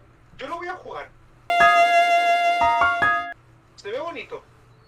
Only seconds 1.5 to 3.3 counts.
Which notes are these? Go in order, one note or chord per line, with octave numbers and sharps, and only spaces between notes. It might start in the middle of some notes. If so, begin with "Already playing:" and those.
Already playing: F5
D#6 G#6
A#5 D#6
C#6 F6
D#6 G#6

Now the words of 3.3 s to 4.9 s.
Se ve bonito.